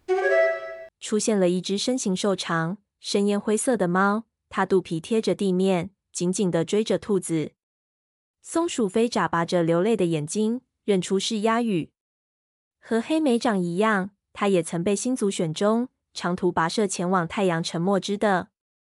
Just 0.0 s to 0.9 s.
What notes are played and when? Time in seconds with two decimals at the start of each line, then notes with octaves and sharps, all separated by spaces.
0.08 F#4
0.16 G4
0.23 C#5
0.30 E5